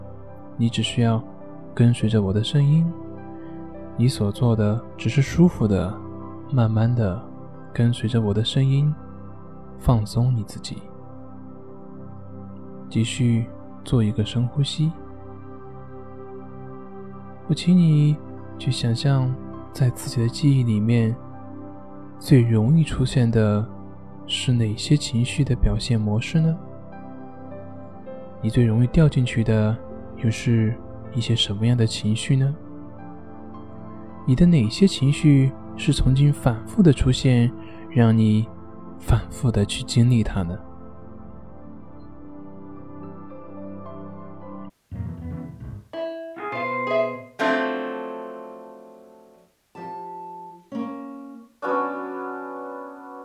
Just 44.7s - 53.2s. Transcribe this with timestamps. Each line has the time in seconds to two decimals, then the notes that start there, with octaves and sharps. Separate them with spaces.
44.91 F2 A#2 F#3 A#3
45.05 B2 E3
45.17 E2 B3
45.30 C#3 E3 B3
45.44 D#1
45.60 G1 C2 G#2
45.93 E4
46.37 F4 F#4 G#4
46.52 B2 F4 B4 C5 F5
46.87 G#4 E5
47.39 F3 F#3 A3 C4 D4
49.75 F3 G4 A5
50.72 A#3 C#4
51.62 F#3 B3 C#4 D4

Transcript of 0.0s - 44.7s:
你只需要跟随着我的声音，你所做的只是舒服的，慢慢的跟随着我的声音。放松你自己，继续做一个深呼吸。我请你去想象，在自己的记忆里面，最容易出现的是哪些情绪的表现模式呢？你最容易掉进去的又是一些什么样的情绪呢？你的哪些情绪是曾经反复的出现，让你？反复的去经历它呢？